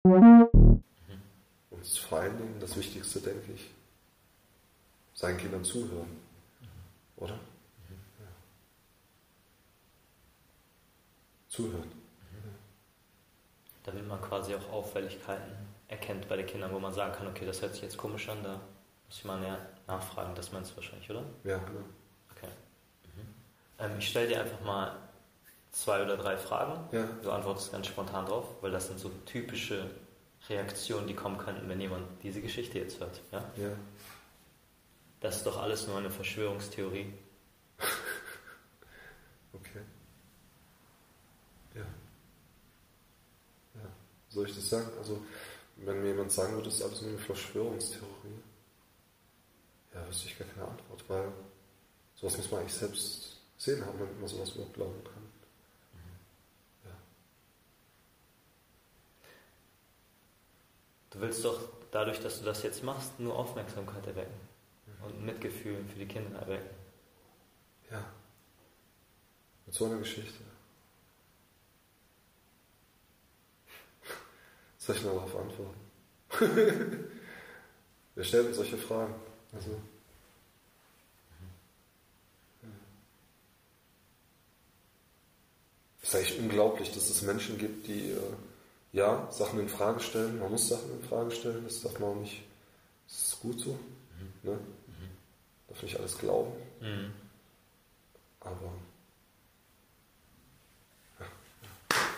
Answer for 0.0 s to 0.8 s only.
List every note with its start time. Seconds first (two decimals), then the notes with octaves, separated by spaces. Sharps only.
0.05 F#3
0.22 A#3
0.54 D#1